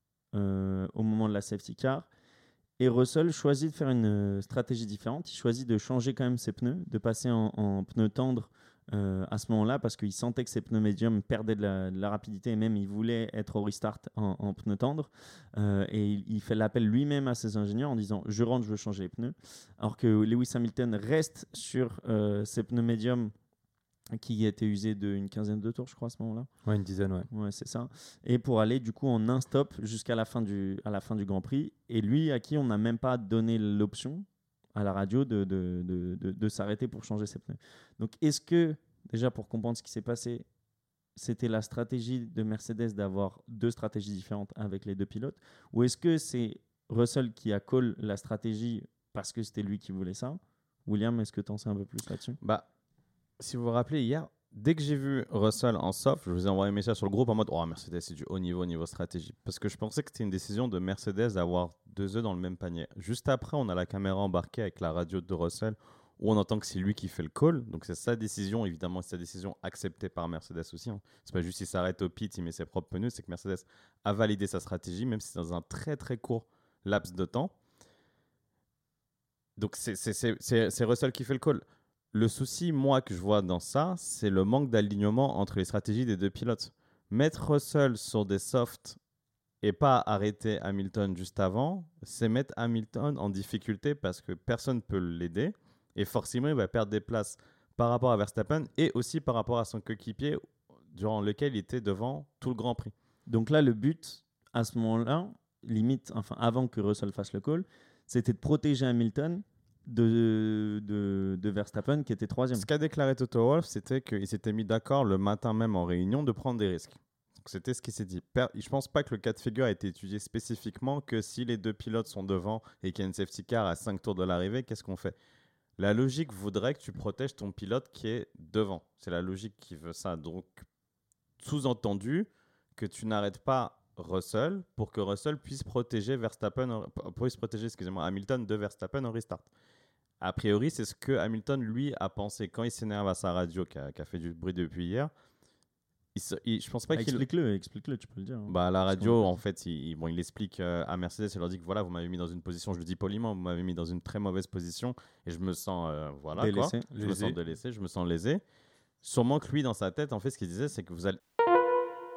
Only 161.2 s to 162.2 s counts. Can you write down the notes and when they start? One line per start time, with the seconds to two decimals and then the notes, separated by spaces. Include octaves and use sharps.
161.39 A#4
161.47 F4
161.55 B4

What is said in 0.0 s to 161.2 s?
euh, au moment de la safety car. Et Russell choisit de faire une euh, stratégie différente. Il choisit de changer quand même ses pneus, de passer en, en pneus tendres euh, à ce moment-là, parce qu'il sentait que ses pneus médiums perdaient de la, de la rapidité et même il voulait être au restart en, en pneus tendres. Euh, et il, il fait l'appel lui-même à ses ingénieurs en disant Je rentre, je veux changer les pneus. Alors que Lewis Hamilton reste sur euh, ses pneus médiums qui étaient usés d'une quinzaine de tours, je crois, à ce moment-là. Ouais, une dizaine, ouais. Ouais, c'est ça. Et pour aller du coup en un stop jusqu'à la fin du à la fin du Grand Prix. Et lui, à qui on n'a même pas donné l'option à la radio de, de, de, de- s'arrêter pour changer ses pneus. Donc, est-ce que déjà pour comprendre ce qui s'est passé, c'était la stratégie de Mercedes d'avoir deux stratégies différentes avec les deux pilotes, ou est-ce que c'est Russell qui a call la stratégie parce que c'était lui qui voulait ça? William, est-ce que tu en sais un peu plus là-dessus? Bah, si vous vous rappelez, hier, dès que j'ai vu Russell en soft, je vous ai envoyé un message sur le groupe en mode Oh, Mercedes, c'est du haut niveau, niveau stratégie. Parce que je pensais que c'était une décision de Mercedes d'avoir deux œufs dans le même panier. Juste après, on a la caméra embarquée avec la radio de Russell. où on entend que c'est lui qui fait le call. Donc c'est sa décision, évidemment, c'est sa décision acceptée par Mercedes aussi. Hein. C'est pas juste qu'il s'arrête au pit, il met ses propres pneus, c'est que Mercedes a validé sa stratégie, même si c'est dans un très très court laps de temps. Donc c'est Russell qui fait le call. Le souci, moi, que je vois dans ça, c'est le manque d'alignement entre les stratégies des deux pilotes. Mettre Russell sur des softs et pas arrêter Hamilton juste avant, c'est mettre Hamilton en difficulté parce que personne ne peut l'aider. Et forcément, il va perdre des places par rapport à Verstappen et aussi par rapport à son coéquipier durant lequel il était devant tout le Grand Prix. Donc là, le but, à ce moment-là, limite, enfin avant que Russell fasse le call, c'était de protéger Hamilton de, Verstappen qui était troisième. Ce qu'a déclaré Toto Wolff, c'était qu'il s'était mis d'accord le matin même en réunion de prendre des risques. C'était ce qui s'est dit. Je pense pas que le cas de figure a été étudié spécifiquement que si les deux pilotes sont devant et qu'il y a une safety car à 5 tours de l'arrivée, qu'est-ce qu'on fait? La logique voudrait que tu protèges ton pilote qui est devant. C'est la logique qui veut ça. Donc, sous-entendu que tu n'arrêtes pas Russell pour que Russell puisse protéger Verstappen, puisse protéger, excusez-moi, Hamilton de Verstappen au restart. A priori, c'est ce que Hamilton lui a pensé quand il s'énerve à sa radio qui a, fait du bruit depuis hier. Il, je pense pas qu'il explique-le, explique-le, tu peux le dire. Hein. Bah la radio, en fait, il, bon, il explique euh, à Mercedes, il leur dit que voilà, vous m'avez mis dans une position, je le dis poliment, vous m'avez mis dans une très mauvaise position et je me sens euh, voilà délaissé, je me sens délaissé, je me sens lésé. Sûrement que lui, dans sa tête, en fait, ce qu'il disait, c'est que vous allez,